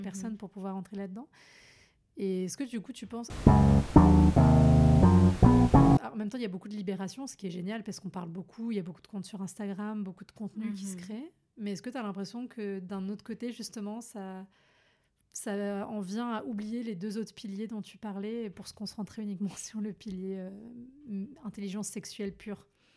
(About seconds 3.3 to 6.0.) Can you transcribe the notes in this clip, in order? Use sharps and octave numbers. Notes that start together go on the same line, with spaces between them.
C#2 F#2
D#2 F#3 D4
D#2 C3
F#2 F3
A#1 D3 B3
F1 C#3 E3 C#4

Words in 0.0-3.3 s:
personne pour pouvoir entrer là-dedans. Et est-ce que du coup, tu penses.